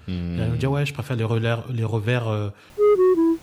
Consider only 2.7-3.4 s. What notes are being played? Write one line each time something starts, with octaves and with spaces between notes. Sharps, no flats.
G#4
F#4
E4